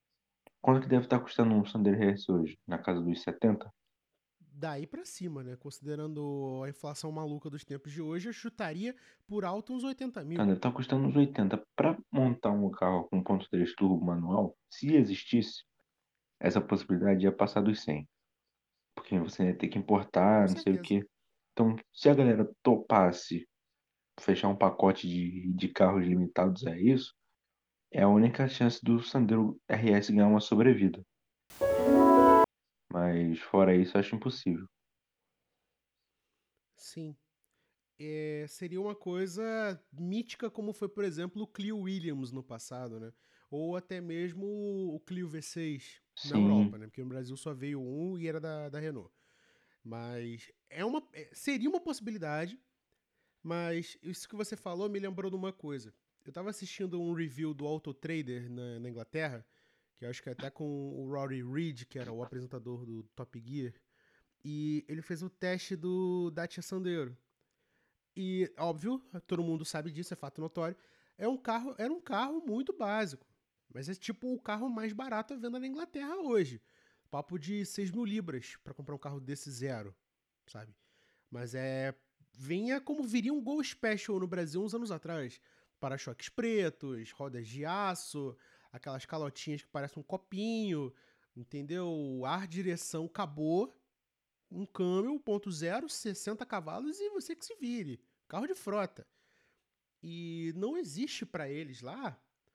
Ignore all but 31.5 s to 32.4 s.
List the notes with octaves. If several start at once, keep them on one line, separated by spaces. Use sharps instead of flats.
C#5
A4
B3
C#4
E4 F#4
B4
A4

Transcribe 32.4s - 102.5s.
Mas fora isso, eu acho impossível. Sim. É, seria uma coisa mítica como foi, por exemplo, o Clio Williams no passado, né? Ou até mesmo o Clio V6 na Europa, Sim, né? Porque no Brasil só veio um e era da, da Renault. Mas é uma, é- seria uma possibilidade, mas isso que você falou me lembrou de uma coisa. Eu tava assistindo um review do Auto Trader na, na Inglaterra, que eu acho que é até com o Rory Reid, que era o apresentador do Top Gear, e ele fez o teste do Dacia Sandero. E, óbvio, todo mundo sabe disso, é fato notório. É um carro, era um carro muito básico. Mas é tipo o carro mais barato à venda na Inglaterra hoje. Papo de 6 mil libras para comprar um carro desse zero, sabe? Mas é. Vinha como viria um Gol Special no Brasil uns anos atrás. Para-choques pretos, rodas de aço, aquelas calotinhas que parecem um copinho, entendeu? Ar, direção, acabou um câmbio 1.0, 60 cavalos e você que se vire. Carro de frota. E não existe para eles lá